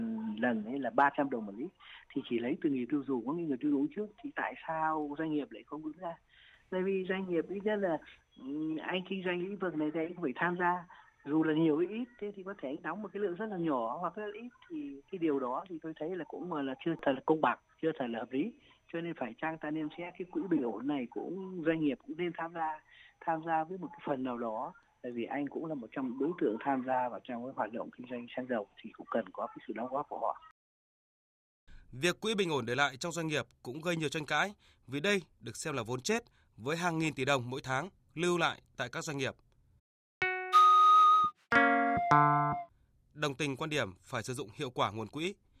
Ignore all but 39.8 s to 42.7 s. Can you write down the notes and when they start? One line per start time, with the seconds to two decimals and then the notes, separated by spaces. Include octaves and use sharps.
40.22 F#4
40.53 D#6
41.52 A#3 C#4 F5
42.11 D3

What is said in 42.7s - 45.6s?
Đồng tình quan điểm phải sử dụng hiệu quả nguồn quỹ.